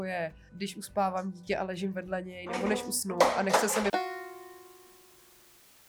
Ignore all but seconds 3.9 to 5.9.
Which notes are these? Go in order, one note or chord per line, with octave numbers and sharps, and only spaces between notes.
F4 F#4